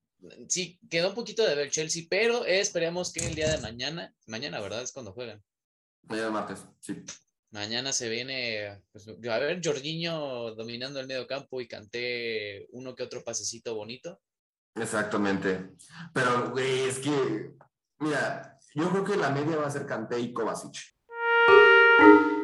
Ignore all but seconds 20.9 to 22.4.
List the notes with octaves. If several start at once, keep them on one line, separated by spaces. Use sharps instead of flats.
A#4
G4 G#4
D4 D#4 G#4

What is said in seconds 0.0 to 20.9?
Sí, quedó un poquito de ver Chelsea, pero esperemos que el día de mañana, mañana, ¿verdad? Es cuando juegan. Mañana martes, sí. Mañana se viene, pues, a ver, Jorginho dominando el medio campo y canté uno que otro pasecito bonito. Exactamente. Pero, güey, es que, mira, yo creo que la media va a ser Kanté y Kovacic,